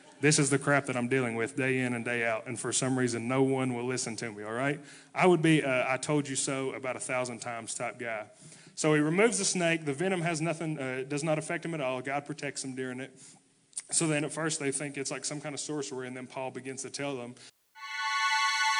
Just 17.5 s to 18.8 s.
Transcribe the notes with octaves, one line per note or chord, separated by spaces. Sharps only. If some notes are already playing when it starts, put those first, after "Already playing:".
A5 C#6 F#6 B6 C7